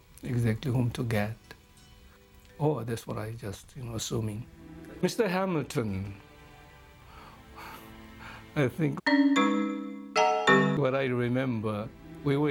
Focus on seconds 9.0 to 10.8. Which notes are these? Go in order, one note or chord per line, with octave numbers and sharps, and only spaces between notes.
C#4 D4 D5
G#3 D#4 B4 C#6
A4 D#5 F#5 G#5 A#5
D3 G3 C4 G4 B4 C#6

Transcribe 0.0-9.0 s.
exactly whom to get. Oh, that's what I just, you know, assuming. Mr. Hamilton, I think